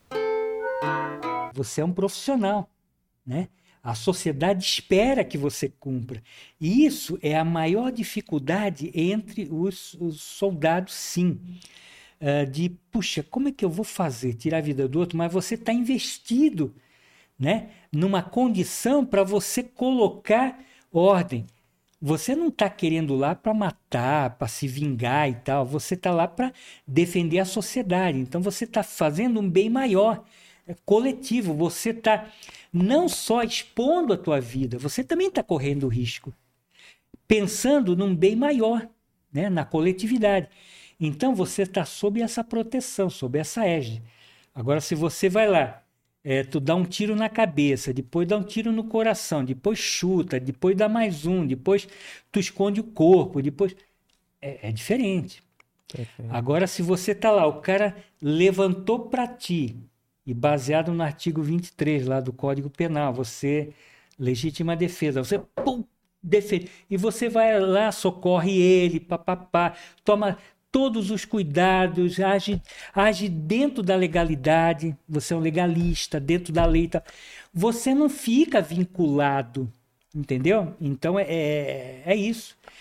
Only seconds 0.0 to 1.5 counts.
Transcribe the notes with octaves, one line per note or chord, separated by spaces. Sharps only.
C4 A4
C5 A#5 F#6
D3 C4 E4
B2 E4 B4 F#5 B5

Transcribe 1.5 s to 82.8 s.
Você é um profissional, né? A sociedade espera que você cumpra. E isso é a maior dificuldade entre os, os soldados, sim. Uh, de, puxa, como é que eu vou fazer? Tirar a vida do outro, mas você está investido né, numa condição para você colocar ordem. Você não está querendo lá para matar, para se vingar e tal. Você está lá para defender a sociedade. Então você está fazendo um bem maior, é coletivo. Você está não só expondo a tua vida, você também está correndo risco, pensando num bem maior, né, na coletividade. Então você está sob essa proteção, sob essa égide. Agora, se você vai lá, é, tu dá um tiro na cabeça, depois dá um tiro no coração, depois chuta, depois dá mais um, depois tu esconde o corpo, depois. É, é diferente. Perfeito. Agora, se você está lá, o cara levantou para ti, e baseado no artigo 23 lá do Código Penal, você legítima defesa, você pum, defende e você vai lá, socorre ele, papapá, toma todos os cuidados, age, age dentro da legalidade, você é um legalista, dentro da lei. Tá? Você não fica vinculado Entendeu? Então é, é, é isso.